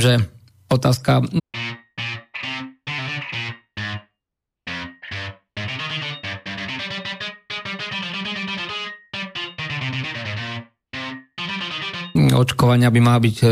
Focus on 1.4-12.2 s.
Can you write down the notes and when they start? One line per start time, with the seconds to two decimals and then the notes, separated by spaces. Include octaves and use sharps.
1.55 A#2
1.99 A#2
2.44 C3
2.88 D3
2.98 C3
3.08 D3
3.34 A#2
3.78 G#2
4.67 F2
5.12 G2
5.57 G#2
5.68 C3
5.80 D#3
5.90 D#3
6.02 D3
6.24 G2
6.46 G2
6.58 G2
6.69 C3
6.80 G3
6.91 G3
7.06 G3
7.21 G#3
7.51 G#3
7.66 G3
7.80 G#3
7.92 G3
8.03 F3
8.14 G3
8.25 G#3
8.36 G3
8.48 G3
8.58 F3
8.70 G#3
9.14 G3
9.36 F3
9.59 D#3
9.70 D3
9.82 C3
9.93 C3
10.05 D#3
10.15 A#2
10.26 G#2
10.38 A#2
10.94 C3
11.39 F3
11.49 G3
11.61 F3
11.71 D#3
11.82 G3
11.94 F3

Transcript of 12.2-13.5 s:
očkovania by mala byť e,